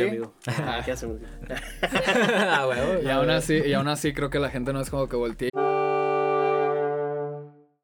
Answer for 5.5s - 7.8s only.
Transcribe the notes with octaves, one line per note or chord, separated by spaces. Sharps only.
D3 G4